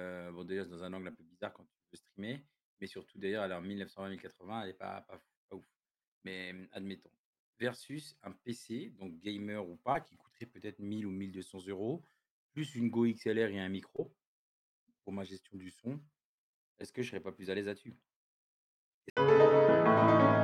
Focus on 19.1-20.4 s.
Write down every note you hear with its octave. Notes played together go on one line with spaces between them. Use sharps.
C#3 B4
A4
C#3
D#4
C#3
E3
A2
D#4
E3
D#4
A2 C#4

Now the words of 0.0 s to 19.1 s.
bon déjà dans un angle un peu bizarre quand tu veux streamer, mais surtout d'ailleurs, elle est en 1920-1080, elle est pas, pas ouf mais admettons. Versus un PC, donc gamer ou pas, qui coûterait peut-être 1000 ou 1200 euros, plus une Go XLR et un micro pour ma gestion du son. Est-ce que je serais pas plus à l'aise là-dessus? Et